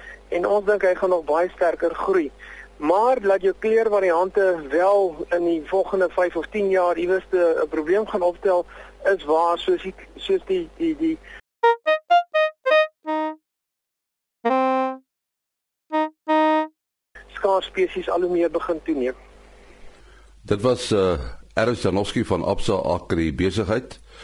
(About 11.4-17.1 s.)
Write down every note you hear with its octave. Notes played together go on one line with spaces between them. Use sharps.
A#4
D#5
F5
D#5
C5
D#5
D#4
A#3
C4
D#4
D#4